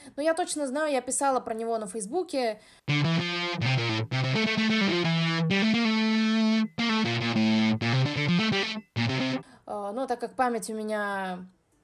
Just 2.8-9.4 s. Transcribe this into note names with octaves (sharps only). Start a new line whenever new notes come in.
D3
E3
F3
A#2
C3
A#2
A2
C3
C3
A3
A3
A3
A3
G3
E3
F3
E3
G3
A3
A#3
A3
A#3
A3
A#2
A#2
A2
A#2
C3
D3
D3
F3
A3
G3
A3
A#2
C3
C3